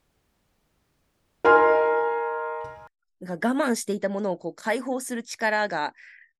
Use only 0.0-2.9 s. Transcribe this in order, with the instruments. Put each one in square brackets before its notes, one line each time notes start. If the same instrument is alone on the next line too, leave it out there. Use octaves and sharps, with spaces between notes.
[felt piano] A#4 D#5 G#5 C6 F6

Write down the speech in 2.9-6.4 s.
う、なんか我慢していたものをこう解放する力が、